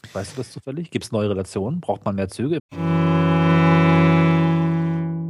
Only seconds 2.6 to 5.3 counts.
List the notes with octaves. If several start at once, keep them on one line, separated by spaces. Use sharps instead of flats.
F#2 E3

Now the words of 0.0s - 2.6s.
Weißt du das zufällig? Gibt es neue Relationen? Braucht man mehr Züge?